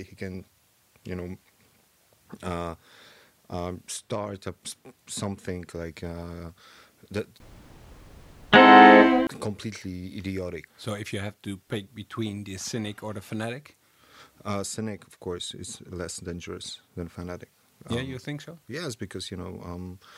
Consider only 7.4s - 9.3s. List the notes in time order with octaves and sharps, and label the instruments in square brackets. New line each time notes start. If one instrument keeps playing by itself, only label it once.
[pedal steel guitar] G#3 D#4 A4 [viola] C4 E4 [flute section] C5 F#5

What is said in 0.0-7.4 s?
he can, you know, uh, um, start up something like uh, that